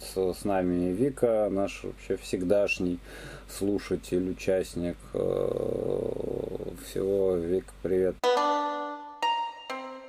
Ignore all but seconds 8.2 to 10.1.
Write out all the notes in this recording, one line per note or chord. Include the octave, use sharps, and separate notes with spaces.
B3
D4
A#5
C4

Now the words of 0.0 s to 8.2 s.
с нами Вика, наш вообще всегдашний слушатель, участник всего. Вик, привет